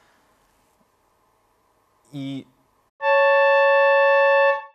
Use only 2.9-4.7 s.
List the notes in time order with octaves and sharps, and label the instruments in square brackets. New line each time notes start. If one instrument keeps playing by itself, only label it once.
[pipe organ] C#5 A5